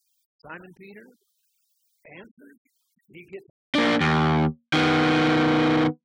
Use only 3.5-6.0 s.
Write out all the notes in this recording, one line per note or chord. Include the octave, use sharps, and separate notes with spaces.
A#3 D4
D#2
D#3 B3